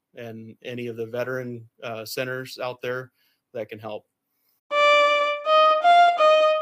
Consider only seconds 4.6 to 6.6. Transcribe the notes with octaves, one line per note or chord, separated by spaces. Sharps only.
D5
D#5
F5
D#5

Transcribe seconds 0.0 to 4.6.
and any of the veteran uh, centers out there that can help.